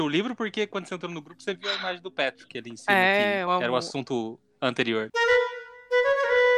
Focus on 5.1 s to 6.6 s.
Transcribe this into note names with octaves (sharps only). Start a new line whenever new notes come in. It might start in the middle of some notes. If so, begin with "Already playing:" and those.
A#4
B4
B4
C#5
C#5
A#4
B4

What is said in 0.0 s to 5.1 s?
o livro porque quando você entrou no grupo você viu a imagem do Patrick ali em cima, É, que, eu que era amo. o assunto anterior